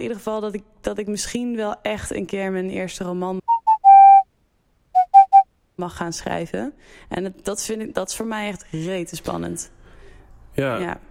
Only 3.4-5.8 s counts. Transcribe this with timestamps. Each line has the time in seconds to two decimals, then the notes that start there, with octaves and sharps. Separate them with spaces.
3.48 A#5
3.67 A5
3.84 G5
4.95 F#5
5.14 G5
5.33 G5